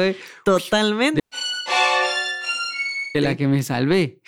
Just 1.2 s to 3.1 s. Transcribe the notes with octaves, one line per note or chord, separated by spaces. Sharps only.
F#6
F#4 C5 D5 F5 A5 D6
F6 A6
F6
C#7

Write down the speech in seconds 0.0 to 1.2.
eh, Totalmente.